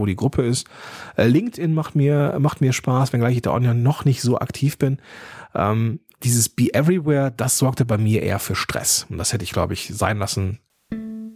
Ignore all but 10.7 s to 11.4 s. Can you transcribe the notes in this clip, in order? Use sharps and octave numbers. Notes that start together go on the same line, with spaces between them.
A3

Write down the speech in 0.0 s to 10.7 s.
wo die Gruppe ist. Äh, LinkedIn macht mir, macht mir Spaß, wenngleich ich da auch noch nicht so aktiv bin. Ähm, dieses Be Everywhere, das sorgte bei mir eher für Stress. Und das hätte ich, glaube ich, sein lassen